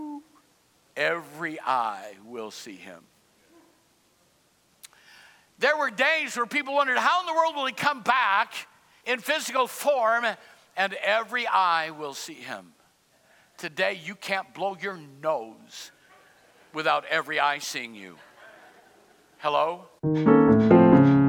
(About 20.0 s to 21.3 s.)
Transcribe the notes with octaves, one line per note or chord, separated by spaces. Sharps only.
D#3
A#3 C#4 A4
A2
F3 C4
C#3